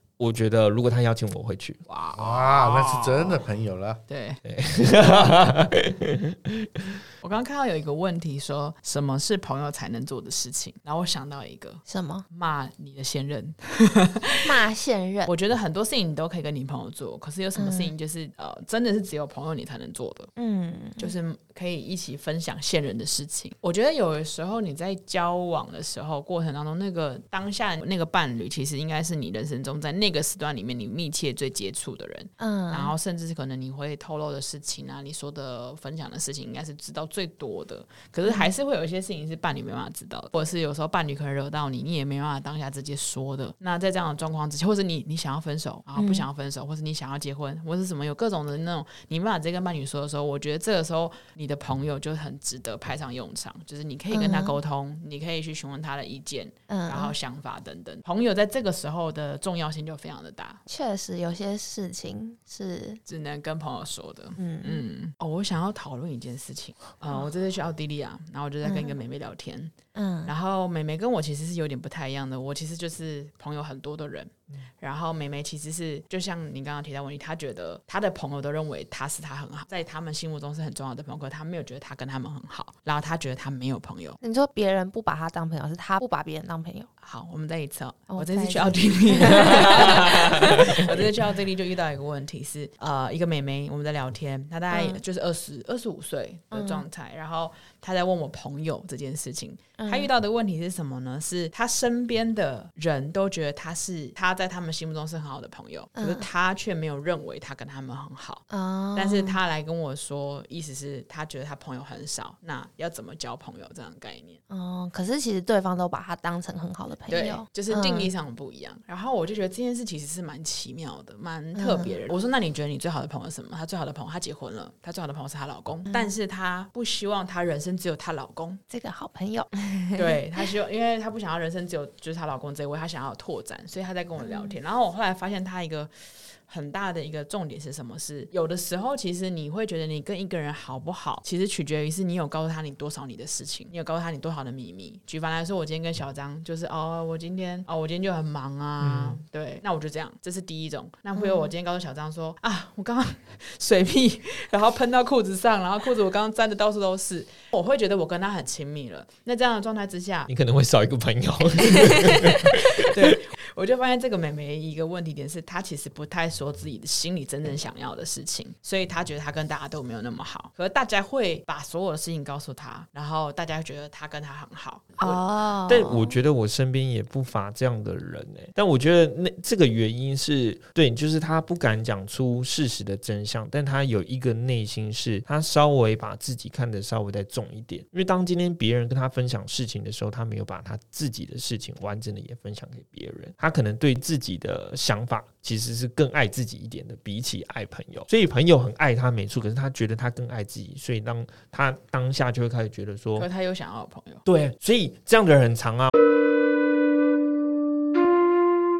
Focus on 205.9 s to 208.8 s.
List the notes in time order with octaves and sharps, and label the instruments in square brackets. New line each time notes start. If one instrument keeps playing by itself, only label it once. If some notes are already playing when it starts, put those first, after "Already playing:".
[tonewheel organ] D4 [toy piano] A#4 [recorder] B4
[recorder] F4